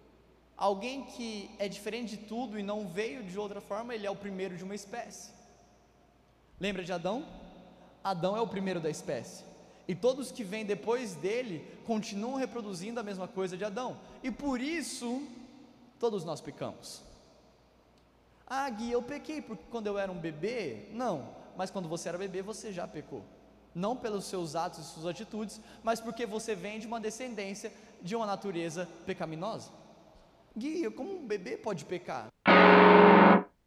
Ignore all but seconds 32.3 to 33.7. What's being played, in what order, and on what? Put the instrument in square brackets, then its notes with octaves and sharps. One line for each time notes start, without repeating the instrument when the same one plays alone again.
[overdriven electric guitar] F#2 G#3